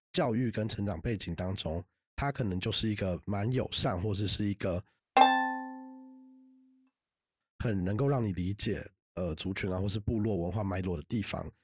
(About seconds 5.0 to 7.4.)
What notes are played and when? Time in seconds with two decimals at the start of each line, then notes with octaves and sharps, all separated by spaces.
5.17 C4 A5